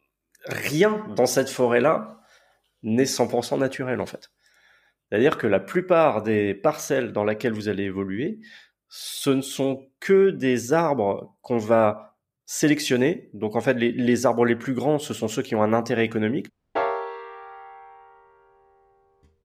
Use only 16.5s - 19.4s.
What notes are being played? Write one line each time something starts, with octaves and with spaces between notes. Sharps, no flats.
G4 A#4 C#5 E5 F5 A5